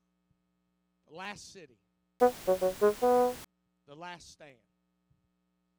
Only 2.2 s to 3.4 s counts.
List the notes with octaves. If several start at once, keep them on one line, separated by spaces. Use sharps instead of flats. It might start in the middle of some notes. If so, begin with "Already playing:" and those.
B3
F#3
F#3
G#3
B3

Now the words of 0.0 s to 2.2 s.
The last city,